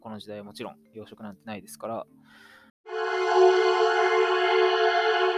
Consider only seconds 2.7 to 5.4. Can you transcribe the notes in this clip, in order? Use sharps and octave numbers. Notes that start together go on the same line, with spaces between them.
F#4 A4 F5 G#5 C6 F#6